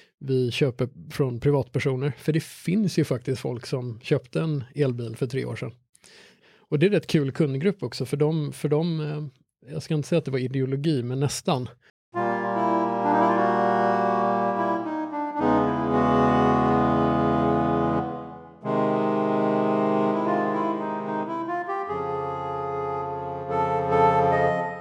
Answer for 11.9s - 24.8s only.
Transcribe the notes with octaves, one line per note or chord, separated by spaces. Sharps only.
A#2 G3 A#3 F4
E4
D4
D#4
E4
F4
F#4
E4
D#4
D4
D4
E2 C#3 E3 G#3 B3 D#4
E4
F#4
C3 D#3 G#3
E4
F4
E4
D#4
D#4
E4
F4
G4
F2 C#3 F3 G#4
A4
A4
D#5